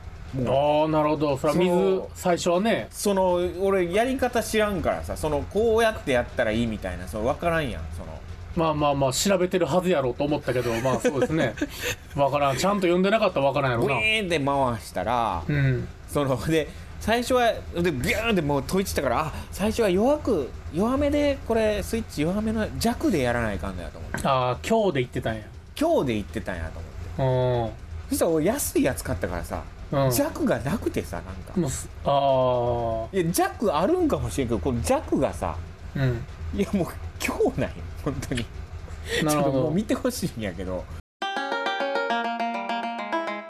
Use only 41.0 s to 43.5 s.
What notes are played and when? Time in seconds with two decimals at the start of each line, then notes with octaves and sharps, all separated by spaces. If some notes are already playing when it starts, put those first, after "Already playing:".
41.22 G4
41.36 C#4
41.52 A#4
41.66 G4
41.80 C#4
41.95 A#4
42.10 A#3
42.24 A#3
42.40 A#3
42.54 G3
42.69 A#3
42.83 A#3
42.99 G#3
43.12 E4
43.27 G#3